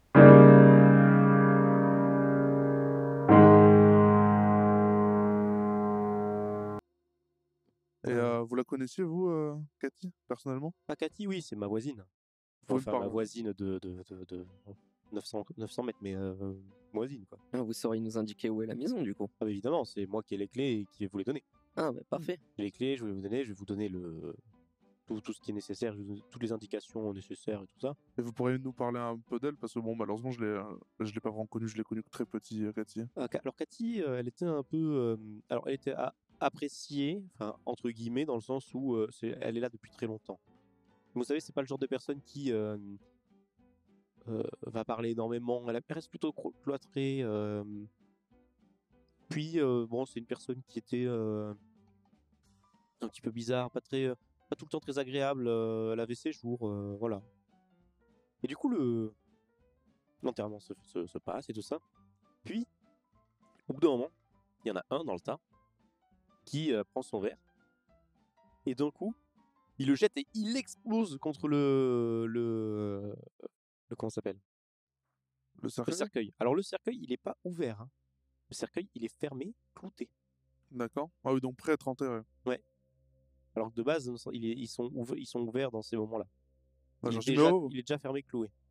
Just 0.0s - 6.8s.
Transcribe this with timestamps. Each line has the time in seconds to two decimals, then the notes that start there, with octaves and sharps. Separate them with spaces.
0.15 C#3 G3 A#3 D#4
3.28 G#2 D#3 G#3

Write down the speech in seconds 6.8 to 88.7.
Et euh, vous la connaissiez, vous, euh, Cathy, personnellement? Ah, Cathy, oui, c'est ma voisine. Faut Enfin, ma voisine de, de, de, de 900, 900 mètres, mais euh, voisine, quoi. Ah, Vous sauriez nous indiquer où est la maison du coup? Ah, bah, évidemment, c'est moi qui ai les clés et qui vais vous les donner. Ah, bah, parfait. J'ai les clés, je vais vous donner, je vais vous donner le, tout, tout ce qui est nécessaire, je vais vous donner toutes les indications nécessaires et tout ça. Et vous pourriez nous parler un peu d'elle Parce que, bon, malheureusement, je l'ai euh, je l'ai pas vraiment connue. Je l'ai connue que très petit, Cathy. Ah, Alors Cathy, euh, elle était un peu, euh, alors elle était a- appréciée, enfin entre guillemets, dans le sens où euh, elle est là depuis très longtemps. Vous savez, c'est pas le genre de personne qui euh, euh, va parler énormément. Elle reste plutôt clo- cloîtrée. Puis bon, c'est une personne qui était un petit peu bizarre, pas très, pas tout le temps très agréable. euh, elle avait ses jours, voilà. Et du coup, le l'enterrement se passe et tout ça. Puis, au bout d'un moment, il y en a un dans le tas qui euh, prend son verre et d'un coup, il le jette et il explose contre le le, le comment ça s'appelle? Le le cercueil? Alors le cercueil, il est pas ouvert. hein. Le cercueil, il est fermé, clouté. D'accord. Ah oui, donc prêt à être enterré. Alors que de base, il est- ils, sont ils sont ouverts dans ces moments-là. Ah, il, j'en est suis déjà, mais oh, il est déjà fermé, cloué.